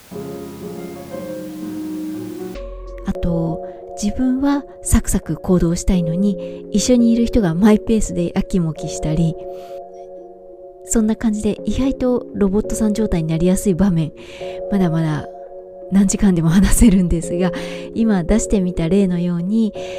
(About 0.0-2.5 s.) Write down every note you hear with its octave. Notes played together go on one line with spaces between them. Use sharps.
F2 C#3 G#3
F2 C#3 G#3
F5
C#5
G#2 F#3 C5
G#2 F#3
A#2 F#3
F#4